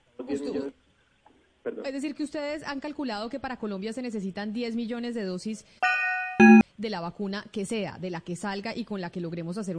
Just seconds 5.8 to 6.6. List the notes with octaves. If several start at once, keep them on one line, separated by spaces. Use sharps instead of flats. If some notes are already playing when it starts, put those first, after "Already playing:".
F#5 F#6 A#6 D#7
A3 G#6 D#7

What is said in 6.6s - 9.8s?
de la vacuna que sea, de la que salga y con la que logremos hacer